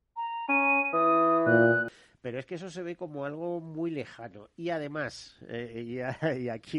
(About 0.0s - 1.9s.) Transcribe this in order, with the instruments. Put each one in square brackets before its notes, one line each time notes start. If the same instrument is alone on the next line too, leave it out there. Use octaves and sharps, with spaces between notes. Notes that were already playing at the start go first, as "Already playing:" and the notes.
[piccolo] A#5
[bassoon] C#4 [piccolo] D#7
[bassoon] E3 [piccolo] D#6
[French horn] A#2 [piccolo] F#6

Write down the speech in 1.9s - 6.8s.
Pero es que eso se ve como algo muy lejano y además, eh, y, aquí